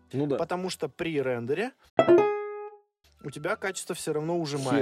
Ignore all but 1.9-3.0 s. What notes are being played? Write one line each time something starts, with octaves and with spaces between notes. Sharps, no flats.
E5
F4
G#4